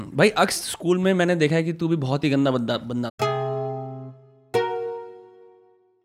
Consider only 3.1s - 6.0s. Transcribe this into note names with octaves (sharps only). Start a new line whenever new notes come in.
C3 G#4
F#4 A#4